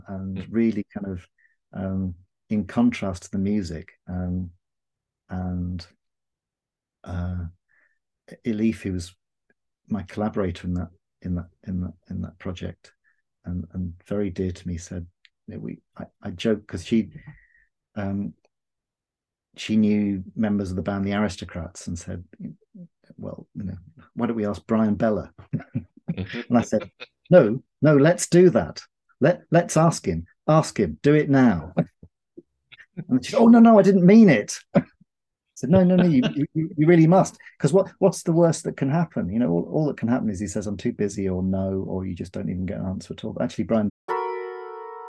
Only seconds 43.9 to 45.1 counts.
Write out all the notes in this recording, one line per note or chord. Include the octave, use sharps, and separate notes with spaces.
F#4 A4 A#4 B5